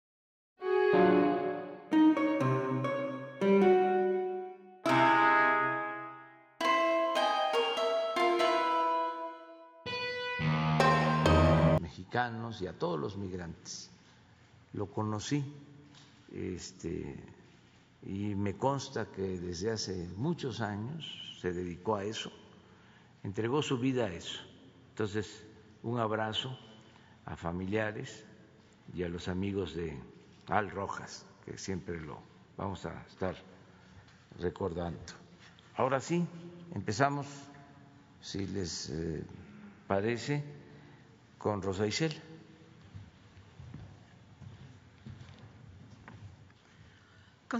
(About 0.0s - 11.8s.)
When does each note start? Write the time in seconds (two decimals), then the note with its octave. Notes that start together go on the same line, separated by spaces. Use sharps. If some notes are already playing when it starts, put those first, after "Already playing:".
0.59 F#4 G#4
0.93 F#3 D4 F4
1.93 D#4
2.17 C#5
2.40 C3
2.84 C#5
3.41 G3
3.61 F#4
4.86 C3 G#3 E4
6.61 E4 C5
7.15 D#5 G5 G#5
7.53 A#4 C#5
7.77 E5
8.16 F4 A#4
8.39 E4 B4 E5
9.87 B4
10.40 D#2
10.80 C4
11.26 E2 D#4 D#5